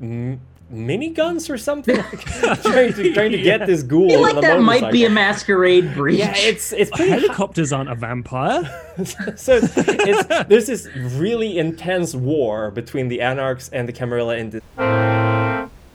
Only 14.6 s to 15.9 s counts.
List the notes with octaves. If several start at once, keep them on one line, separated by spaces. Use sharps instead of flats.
A2 A3 A#3 C4